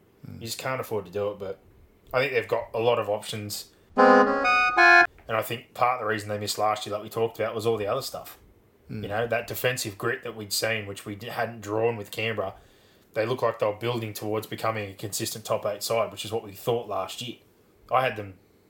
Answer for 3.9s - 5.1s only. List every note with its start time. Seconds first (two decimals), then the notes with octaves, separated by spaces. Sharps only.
3.98 G#3 B3 C4
4.25 C#4
4.44 F#5 D#6
4.77 F4 F#5 G#5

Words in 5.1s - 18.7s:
and I think part of the reason they missed last year, like we talked about, was all the other stuff. Mm. You know that defensive grit that we'd seen, which we hadn't drawn with Canberra. They look like they were building towards becoming a consistent top eight side, which is what we thought last year. I had them